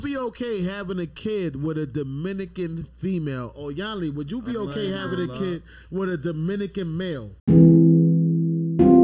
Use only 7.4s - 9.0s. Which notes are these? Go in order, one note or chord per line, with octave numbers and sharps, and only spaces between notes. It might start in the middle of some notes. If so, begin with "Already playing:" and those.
E3 G#3 C4
G3 C4 F4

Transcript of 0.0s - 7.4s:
be okay having a kid with a Dominican female? Or Yanli, would you be I'm okay having a kid with a Dominican male?